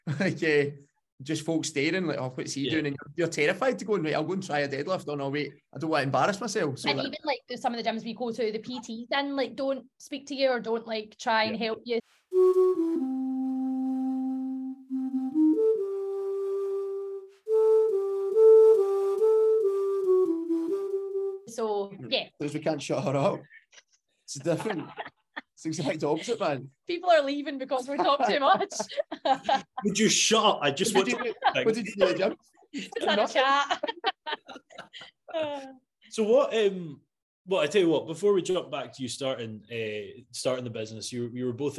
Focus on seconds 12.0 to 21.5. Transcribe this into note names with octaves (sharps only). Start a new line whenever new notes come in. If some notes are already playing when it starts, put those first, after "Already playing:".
F#4
F#4
E4
C4
C4
C4
D#4
A4
G4
A4
G4
A4
G4
A4
G4
F#4
E4
E4
G4
G4
G4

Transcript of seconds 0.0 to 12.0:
like uh, just folks staring, like, oh, what's he Yeah. doing? And you're, you're terrified to go and right, I'll go and try a deadlift. Oh no, wait, I don't want to embarrass myself. So and that, even like some of the gyms we go to, the PTs then like don't speak to you or don't like try and help you.